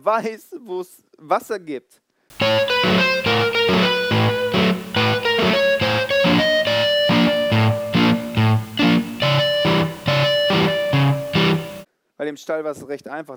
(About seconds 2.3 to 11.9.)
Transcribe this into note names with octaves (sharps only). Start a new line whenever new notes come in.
A2 C#5
B4
F#3 A3
C5
A2 A#4
A#4
F#3 A3
B4
A2
F#3 A3
A2 B4
A#4
F#3 A3
C#5
A2 C5
C#5
F3 A#3 D4
D#5
A2 D5
F3 A#3 D4
A2
F3 A#3 D4
A2
F3 A#3 D4
C#3 D5
E3 G3
C#3 D5
E3 G3
C#3
E3 G3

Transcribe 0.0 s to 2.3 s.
weiß, wo es Wasser gibt.